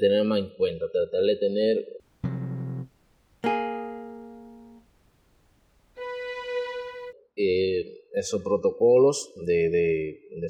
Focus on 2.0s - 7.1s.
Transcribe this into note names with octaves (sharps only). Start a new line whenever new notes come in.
C3 F3 F#3
A#3 G#4
B4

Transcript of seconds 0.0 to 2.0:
tener más en cuenta, tratar de tener